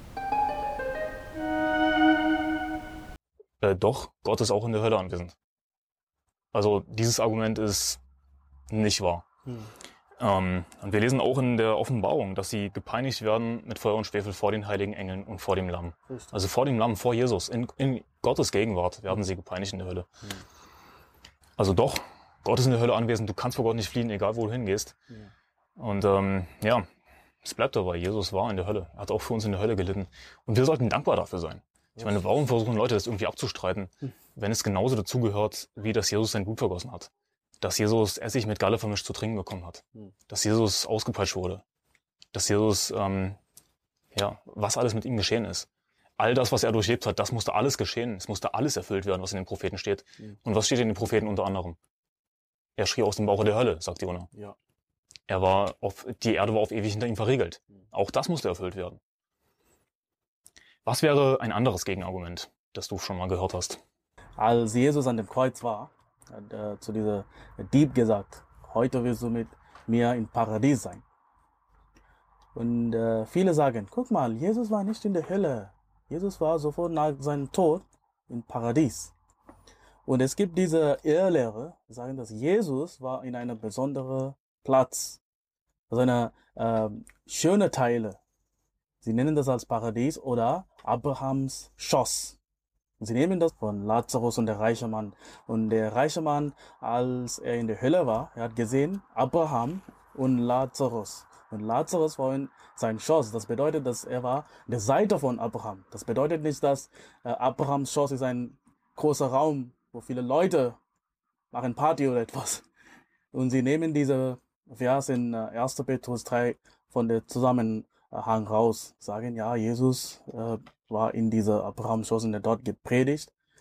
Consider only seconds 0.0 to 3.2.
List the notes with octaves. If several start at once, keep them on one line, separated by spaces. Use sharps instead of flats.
G5
G#5
D5
C#5
C5
D#5
D#4 F#5